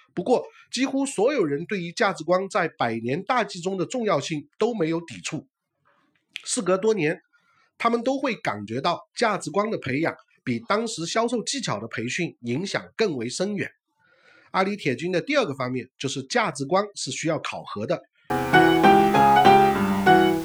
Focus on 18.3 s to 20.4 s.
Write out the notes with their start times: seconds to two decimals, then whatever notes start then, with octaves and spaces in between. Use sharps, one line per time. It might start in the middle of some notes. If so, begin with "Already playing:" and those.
Already playing: E2 C3
18.53 E3 F#4 F#5
18.83 C#2 G4 G5
19.14 C#3 G#4 G#5
19.36 F#5
19.45 C#2 G4 G5
19.75 G2
20.06 E3 F#4 F#5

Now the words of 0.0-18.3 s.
不过，几乎所有人对于价值观在百年大计中的重要性都没有抵触。事隔多年，他们都会感觉到价值观的培养比当时销售技巧的培训影响更为深远。阿里铁军的第二个方面就是价值观是需要考核的。